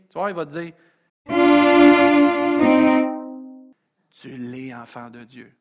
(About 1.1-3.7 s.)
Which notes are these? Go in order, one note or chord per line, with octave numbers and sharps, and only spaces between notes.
D4 F4
C4 D#4